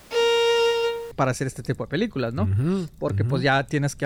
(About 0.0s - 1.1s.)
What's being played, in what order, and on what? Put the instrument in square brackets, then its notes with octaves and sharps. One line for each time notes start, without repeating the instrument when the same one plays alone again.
[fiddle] A#4